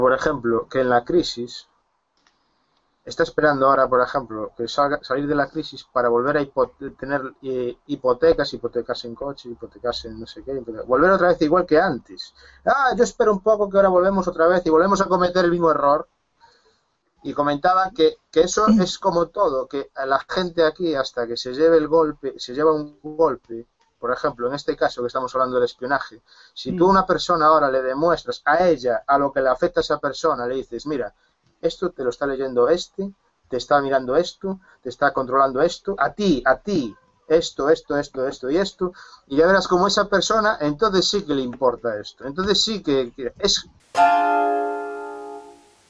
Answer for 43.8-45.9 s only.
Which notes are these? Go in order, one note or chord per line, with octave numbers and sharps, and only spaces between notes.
D4 F4 G#4 C5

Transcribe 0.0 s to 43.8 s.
por ejemplo, que en la crisis está esperando ahora, por ejemplo, que salga, salir de la crisis para volver a tener eh, hipotecas, hipotecas en coche, hipotecas en no sé qué, volver otra vez igual que antes. Ah, yo espero un poco que ahora volvemos otra vez y volvemos a cometer el mismo error. Y comentaba que, que eso es como todo, que a la gente aquí hasta que se lleve el golpe, se lleva un golpe, por ejemplo, en este caso que estamos hablando del espionaje, si tú a una persona ahora le demuestras a ella a lo que le afecta a esa persona, le dices, mira, esto te lo está leyendo este, te está mirando esto, te está controlando esto, a ti, a ti, esto, esto, esto, esto y esto, y ya verás como esa persona, entonces sí que le importa esto, entonces sí que, es